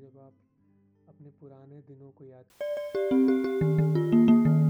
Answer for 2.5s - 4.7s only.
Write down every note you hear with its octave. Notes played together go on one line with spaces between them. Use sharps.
D5
D5
G4
C4
G4
G4
D#3
D#3
F4
A#3
A#3
D#3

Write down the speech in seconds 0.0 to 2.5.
जब आप अपने पुराने दिनों को याद